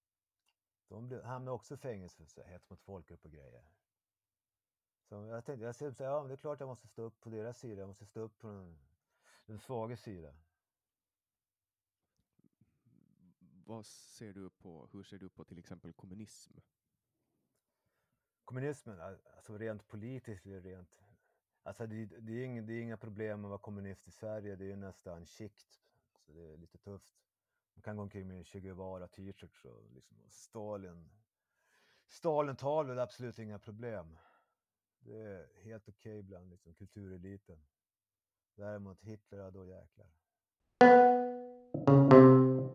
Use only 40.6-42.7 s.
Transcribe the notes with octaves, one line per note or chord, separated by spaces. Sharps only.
B3
C#3
C3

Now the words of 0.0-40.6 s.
De blev, hamnade också i fängelse för hets mot folkgrupp och grejer. Så jag tänkte, jag säger så här, ja men det är klart jag måste stå upp på deras sida, jag måste stå upp på den, den svaga sida. Vad ser du på, hur ser du på till exempel kommunism? Kommunismen, al- alltså rent politiskt eller rent... Alltså det, det, är inga, det är inga problem att vara kommunist i Sverige, det är nästan skikt. Så det är lite tufft. Man kan gå omkring med Che Guevara t-shirts och liksom Stalin. Stalin-tal är absolut inga problem. Det är helt okej bland liksom, kultureliten. Däremot Hitler, ja, då jäklar.